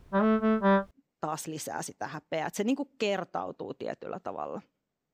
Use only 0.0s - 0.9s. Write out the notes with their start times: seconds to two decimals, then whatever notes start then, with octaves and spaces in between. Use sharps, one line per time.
0.13 G3
0.22 A3
0.41 A3
0.62 G3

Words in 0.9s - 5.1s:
taas lisää sitä häpeää. Että se niin kuin kertautuu tietyllä tavalla.